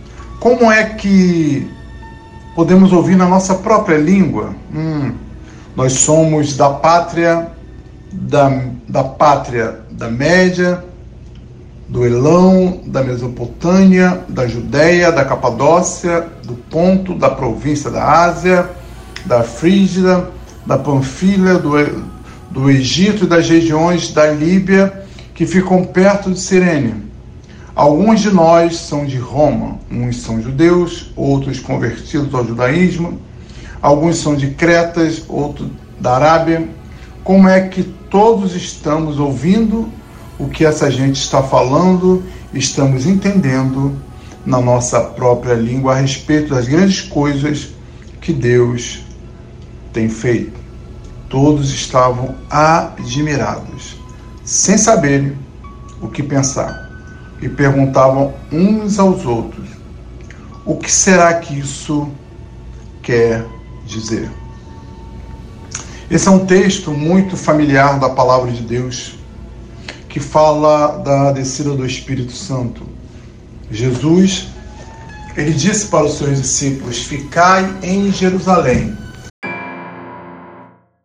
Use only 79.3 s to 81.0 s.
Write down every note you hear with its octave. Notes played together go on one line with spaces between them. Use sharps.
F#1 F2 A#2 G3 G#6 D7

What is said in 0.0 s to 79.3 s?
Como é que podemos ouvir na nossa própria língua? Hum, nós somos da pátria da, da pátria da Média, do Elão, da Mesopotâmia, da Judéia, da Capadócia, do Ponto, da província da Ásia, da Frígida, da Panfilha, do, do Egito e das regiões da Líbia que ficam perto de Cirene. Alguns de nós são de Roma, uns são judeus, outros convertidos ao judaísmo, alguns são de Cretas, outros da Arábia. Como é que todos estamos ouvindo o que essa gente está falando, estamos entendendo na nossa própria língua a respeito das grandes coisas que Deus tem feito. Todos estavam admirados, sem saberem o que pensar, e perguntavam uns aos outros: o que será que isso quer dizer? Esse é um texto muito familiar da palavra de Deus, que fala da descida do Espírito Santo. Jesus, ele disse para os seus discípulos: Ficai em Jerusalém